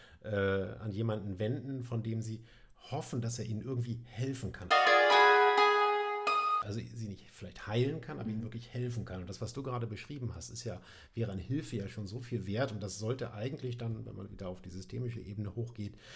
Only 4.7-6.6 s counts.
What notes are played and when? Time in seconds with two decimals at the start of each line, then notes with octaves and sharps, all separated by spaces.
4.71 F#4 D5 D#5 F5
4.87 F4 G#4 D5
5.10 F#4 G#4 G#5 B5
5.58 G#4
6.27 D#6